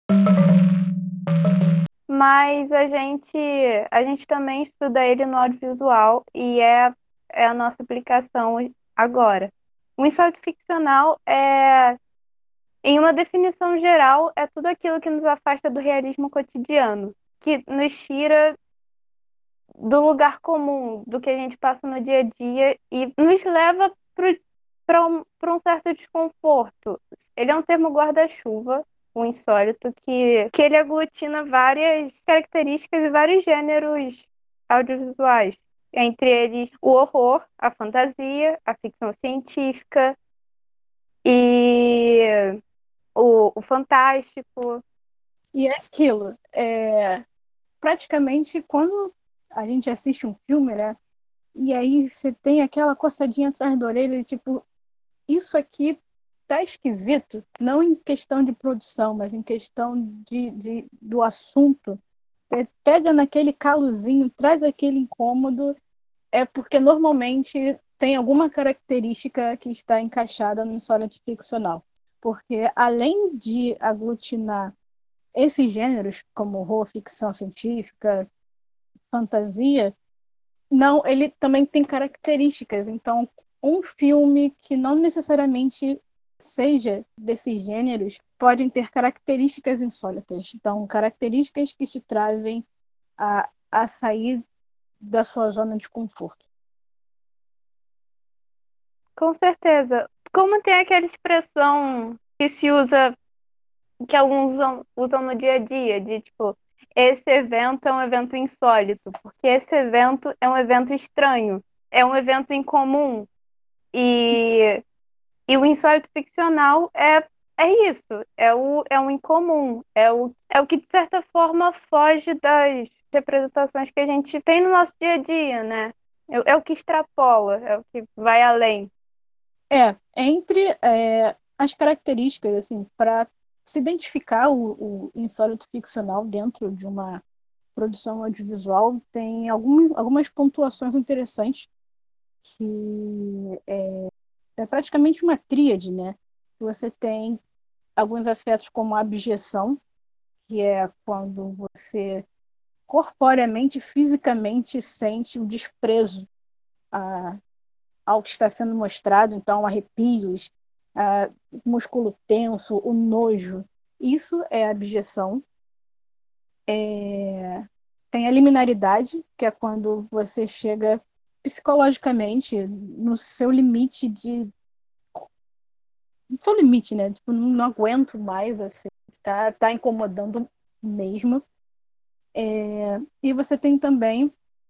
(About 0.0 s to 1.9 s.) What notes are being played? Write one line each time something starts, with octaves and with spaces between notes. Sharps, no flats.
G3
F#3
E3
F#3
E3
F#3
E3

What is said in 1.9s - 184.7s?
mas a gente, a gente também estuda ele no audiovisual e é, é a nossa aplicação agora. O insólito ficcional é, em uma definição geral, é tudo aquilo que nos afasta do realismo cotidiano, que nos tira do lugar comum, do que a gente passa no dia a dia e nos leva para um, um certo desconforto. Ele é um termo guarda-chuva, o insólito, que, que ele aglutina várias características e vários gêneros audiovisuais entre eles o horror, a fantasia, a ficção científica e o, o fantástico. E é aquilo, é, praticamente quando a gente assiste um filme, né? E aí você tem aquela coçadinha atrás da orelha, tipo, isso aqui tá esquisito, não em questão de produção, mas em questão de, de do assunto. Você pega naquele calozinho, traz aquele incômodo é porque normalmente tem alguma característica que está encaixada no sonnet ficcional. Porque além de aglutinar esses gêneros, como horror, ficção científica, fantasia, não, ele também tem características. Então, um filme que não necessariamente seja desses gêneros podem ter características insólitas. Então, características que te trazem a, a sair da sua zona de conforto. Com certeza. Como tem aquela expressão que se usa, que alguns usam, usam no dia a dia, de tipo, esse evento é um evento insólito, porque esse evento é um evento estranho, é um evento incomum. E, e o insólito ficcional é, é isso, é o, é o incomum, é o, é o que de certa forma foge das, representações que a gente tem no nosso dia a dia, né? É, é o que extrapola, é o que vai além. É, entre é, as características, assim, para se identificar o, o insólito ficcional dentro de uma produção audiovisual, tem algum, algumas pontuações interessantes que é, é praticamente uma tríade, né? Você tem alguns afetos como a abjeção, que é quando você corporeamente, fisicamente sente o desprezo a, ao que está sendo mostrado, então arrepios, a, músculo tenso, o nojo. Isso é abjeção. É... Tem a liminaridade, que é quando você chega psicologicamente no seu limite de no seu limite, né? Tipo, não aguento mais, assim, tá, tá incomodando mesmo. É, e você tem também